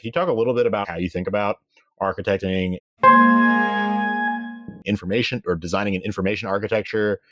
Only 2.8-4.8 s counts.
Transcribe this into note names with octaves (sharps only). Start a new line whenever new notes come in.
G#3 A#3 C5 G#5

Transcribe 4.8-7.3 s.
information or designing an information architecture